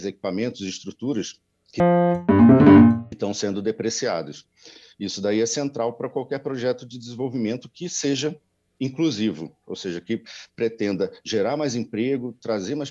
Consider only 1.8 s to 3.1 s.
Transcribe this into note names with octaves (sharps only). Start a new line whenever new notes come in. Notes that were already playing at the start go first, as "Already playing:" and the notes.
Already playing: F3
G2
A#2
C3
D3
G2
A#2